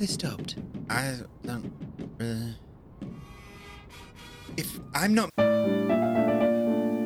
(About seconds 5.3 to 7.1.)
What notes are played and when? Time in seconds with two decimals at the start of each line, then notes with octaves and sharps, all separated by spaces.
5.38 A2 D5
5.64 G3 D4
5.89 A#2 E5
6.02 F5
6.15 A3 D4 E5
6.28 D5
6.40 A#2 D5
6.66 A3 D4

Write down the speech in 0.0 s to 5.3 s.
they stopped? I don't. Uh, If I'm not